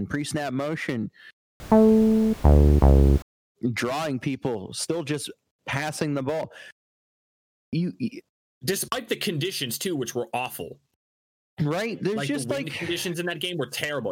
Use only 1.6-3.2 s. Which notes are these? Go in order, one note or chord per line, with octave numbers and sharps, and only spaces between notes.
A3
D2
C#2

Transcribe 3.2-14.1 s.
drawing people still just passing the ball you you- Despite the conditions, too, which were awful. Right? There's like just the like conditions in that game were terrible.